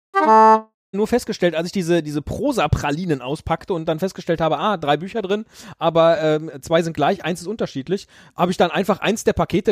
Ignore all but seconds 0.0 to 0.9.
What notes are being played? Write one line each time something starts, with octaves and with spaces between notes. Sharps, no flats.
G4
D#4
A3